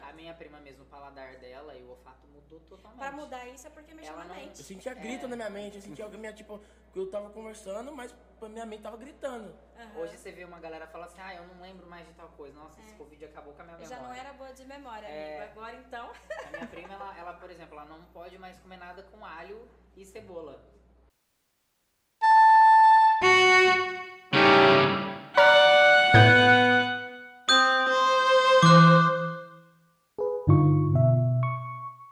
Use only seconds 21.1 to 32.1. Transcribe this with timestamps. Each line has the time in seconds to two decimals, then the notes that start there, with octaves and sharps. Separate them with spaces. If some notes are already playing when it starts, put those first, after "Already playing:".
22.23 A5
23.23 F#4
24.33 C#3 G3 A3 C#4 D#4 E4 G4
25.37 D5 F#5 A#5 F6
26.14 A2 B3 G6
27.49 C4 D#6 G6
27.89 C5
28.63 E3 D6 F#6
30.19 G#4 B4
30.47 G2 D3 D#4 F4 C#6
30.94 B2 E5
31.43 C#6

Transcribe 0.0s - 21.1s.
A minha prima mesmo, o paladar dela e o olfato mudou totalmente. Pra mudar isso é porque mexeu Ela na não- mente. Eu sentia grito É. na minha mente. Eu sentia minha, tipo, que eu tava conversando, mas a minha mente tava gritando. Aham. Hoje você vê uma galera falar assim, ah, eu não lembro mais de tal coisa. Nossa, esse Covid acabou com a minha É. Eu memória. já não era boa de memória, É. amigo. Agora então. A minha prima, ela, ela, por exemplo, ela não pode mais comer nada com alho e cebola.